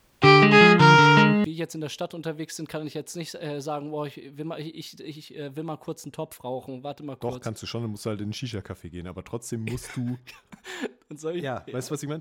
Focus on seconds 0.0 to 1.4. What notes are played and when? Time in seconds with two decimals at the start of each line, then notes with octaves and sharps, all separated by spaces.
0.23 D3 G4
0.42 G#3
0.52 G#4
0.61 F3
0.79 D3 A#4
0.98 D3
1.17 G#3